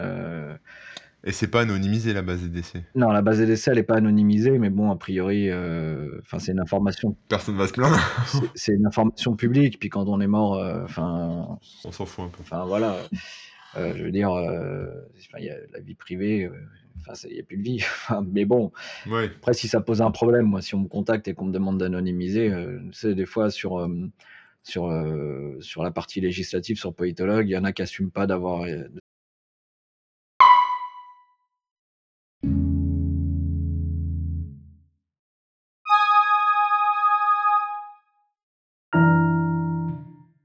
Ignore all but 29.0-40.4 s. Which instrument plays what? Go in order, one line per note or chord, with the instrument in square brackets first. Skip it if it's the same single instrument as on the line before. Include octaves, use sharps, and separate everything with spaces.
[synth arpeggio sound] B5
[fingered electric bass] E2 C#3 G#3 C#4
[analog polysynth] G#5 D#6
[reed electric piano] F#2 E3 D4 E4 A#5 F6